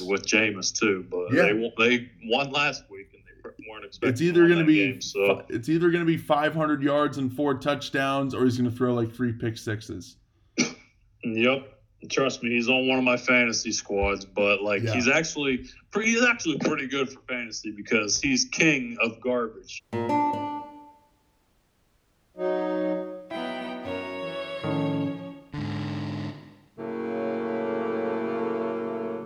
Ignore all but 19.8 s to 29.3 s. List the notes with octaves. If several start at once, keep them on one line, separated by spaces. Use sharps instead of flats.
A#2
D4
D4
F#3 D#4
F#3 B3 D#4 E4 G5
F#2 A#4 C#5
E3
A2 D#3 F3 C#4
G#2 D3
A2 C#3 F#3 A3 A#3